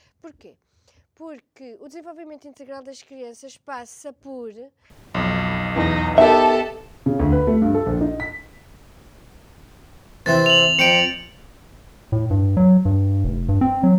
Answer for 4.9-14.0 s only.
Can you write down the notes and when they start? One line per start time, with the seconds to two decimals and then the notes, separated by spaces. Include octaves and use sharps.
5.14 B1 F2
5.76 E2 D#4
6.18 B3 D#4 G4 A4 A#4 E5 A5
7.06 C#3
7.19 D2
7.32 B4
7.47 A3
7.62 G2
7.74 A4
7.86 A#1
8.01 D#4
8.20 B6
10.26 C3 E3 C4 A6
10.46 F7 F#7
10.79 F2 G5 C#7 D7
12.12 A2
12.31 G2
12.57 F#3
12.85 G2
13.24 F1
13.49 G2
13.61 C4
13.83 F#3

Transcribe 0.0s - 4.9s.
Porquê? Porque o desenvolvimento integral das crianças passa por